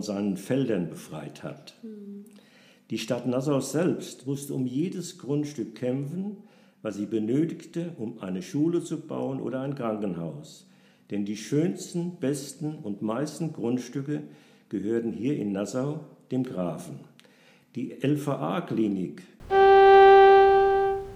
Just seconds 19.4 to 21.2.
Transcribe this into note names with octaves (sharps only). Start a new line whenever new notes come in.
G4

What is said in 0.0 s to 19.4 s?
seinen Feldern befreit hat. Mhm. Die Stadt Nassau selbst musste um jedes Grundstück kämpfen, was sie benötigte, um eine Schule zu bauen oder ein Krankenhaus. Denn die schönsten, besten und meisten Grundstücke gehörten hier in Nassau dem Grafen. Die LVA-Klinik